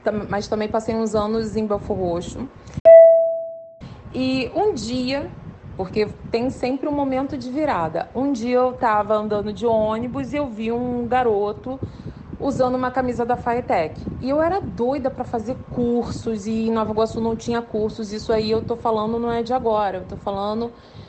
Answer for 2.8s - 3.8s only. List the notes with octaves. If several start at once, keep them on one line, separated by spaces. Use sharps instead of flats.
E5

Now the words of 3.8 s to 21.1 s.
E um dia, porque tem sempre um momento de virada. Um dia eu estava andando de ônibus e eu vi um garoto usando uma camisa da Faetec. E eu era doida para fazer cursos e em Nova Iguaçu não tinha cursos. Isso aí eu tô falando não é de agora, eu tô falando